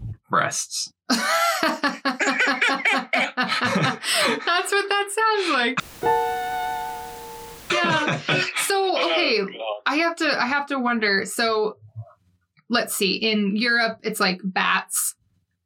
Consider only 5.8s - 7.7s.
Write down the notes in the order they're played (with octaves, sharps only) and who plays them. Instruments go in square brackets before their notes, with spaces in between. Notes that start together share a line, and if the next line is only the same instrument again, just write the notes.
[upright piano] A#4 A5 [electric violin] F#5